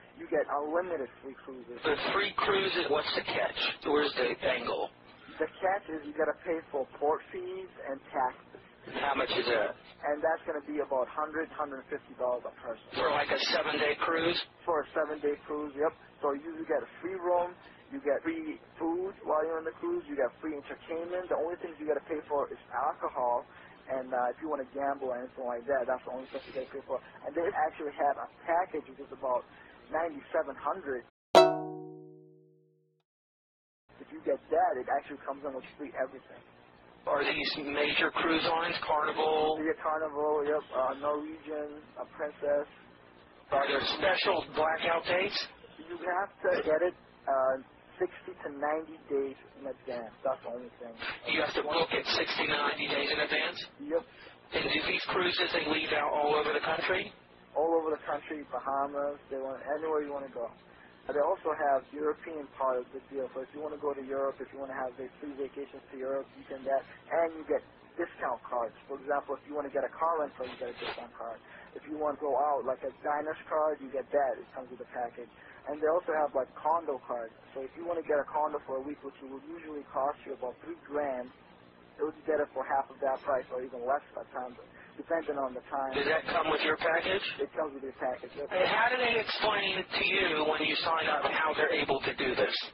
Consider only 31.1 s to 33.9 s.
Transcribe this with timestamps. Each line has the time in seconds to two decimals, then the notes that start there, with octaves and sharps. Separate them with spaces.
31.35 D#3 F#4 E5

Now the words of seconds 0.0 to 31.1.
You get unlimited free cruises. The free cruises, what's the catch? Where's the angle? The catch is you got to pay for port fees and taxes. And how much is that? And that's going to be about $100, $150 a person. For like a seven-day cruise? For a seven-day cruise, yep. So you usually get a free room, you get free food while you're on the cruise, you get free entertainment. The only things you got to pay for is alcohol and uh, if you want to gamble or anything like that, that's the only stuff you get paid for. And they actually have a package which is about ninety-seven hundred.